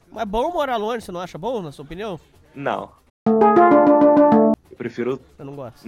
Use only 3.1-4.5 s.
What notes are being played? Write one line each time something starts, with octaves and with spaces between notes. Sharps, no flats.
A3
G#4
F4
D4
D4
D4
D4
A3